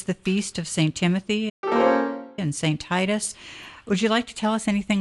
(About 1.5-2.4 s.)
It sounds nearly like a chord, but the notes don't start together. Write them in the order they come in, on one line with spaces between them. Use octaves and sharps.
G4 A4 A#3 C5 C#4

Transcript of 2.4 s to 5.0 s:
and St. Titus. Would you like to tell us anything